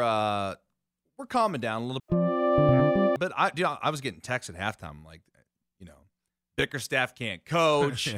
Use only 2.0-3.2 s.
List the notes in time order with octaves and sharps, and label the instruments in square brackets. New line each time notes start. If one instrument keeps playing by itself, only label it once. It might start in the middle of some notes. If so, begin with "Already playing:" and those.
[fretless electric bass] F3 [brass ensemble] C4 F4 D5
[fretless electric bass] D3
C3
D3
G3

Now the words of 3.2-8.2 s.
bit. I you know, I was getting texts at halftime like, you know, Bickerstaff can't coach,